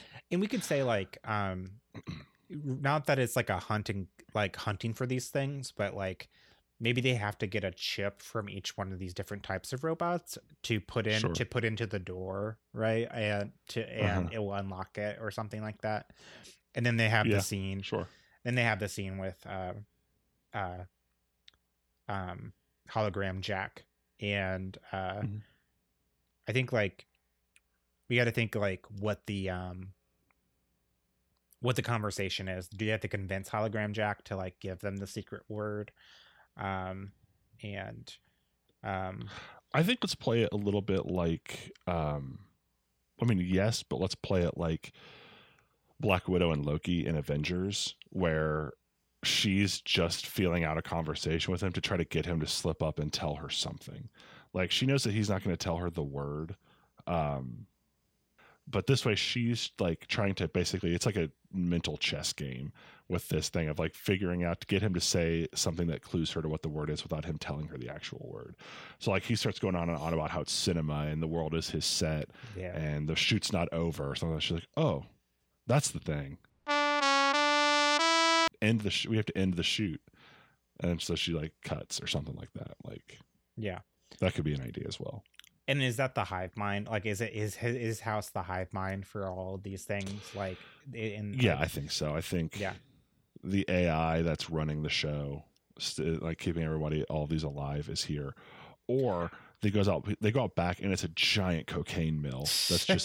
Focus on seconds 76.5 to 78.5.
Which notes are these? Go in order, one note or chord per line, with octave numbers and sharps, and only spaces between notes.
D4
C#4
D4
E4